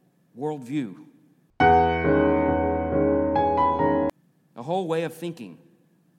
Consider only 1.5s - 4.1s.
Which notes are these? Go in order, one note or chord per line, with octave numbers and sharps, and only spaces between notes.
E2 F#5
D#3 G#3 C#4
E2
D#3 G#3 C#4
E2 G#5
B5
D#3 G#3 C#4 A#5